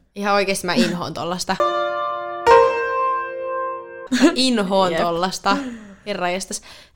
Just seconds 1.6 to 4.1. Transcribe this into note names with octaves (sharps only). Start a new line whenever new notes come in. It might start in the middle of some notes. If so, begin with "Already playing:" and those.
Already playing: F4 D5
A#4
C5